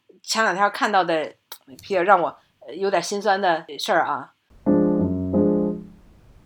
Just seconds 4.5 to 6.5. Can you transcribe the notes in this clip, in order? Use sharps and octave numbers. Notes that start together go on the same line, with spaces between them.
F3 G#3 D4
F#2
F3 G#3 D4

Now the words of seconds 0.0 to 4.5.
前两天看到的比较让我有点心酸的事儿啊，